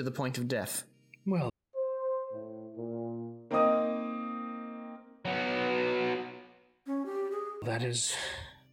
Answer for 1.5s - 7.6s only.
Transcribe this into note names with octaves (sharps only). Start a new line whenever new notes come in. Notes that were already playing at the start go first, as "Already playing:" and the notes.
C5
A2
A#2
A#3 C4 D#4 A#4 D#5 D#6
F#3 B3
C#4
G4
G#4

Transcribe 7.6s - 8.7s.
that is